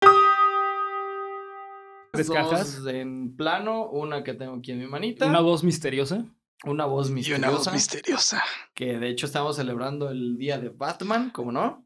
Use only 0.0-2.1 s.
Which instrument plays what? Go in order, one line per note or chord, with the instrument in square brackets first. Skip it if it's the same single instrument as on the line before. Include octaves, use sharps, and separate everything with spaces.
[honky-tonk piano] G4 D#6